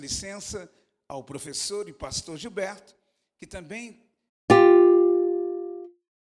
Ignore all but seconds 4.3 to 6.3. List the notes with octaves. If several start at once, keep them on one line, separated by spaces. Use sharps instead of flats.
F4 G4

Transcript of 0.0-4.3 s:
licença ao professor e pastor Gilberto, que também